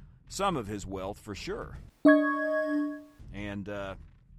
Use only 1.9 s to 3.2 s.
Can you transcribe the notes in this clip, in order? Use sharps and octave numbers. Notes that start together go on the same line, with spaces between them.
D4 D#5 C#6 G#6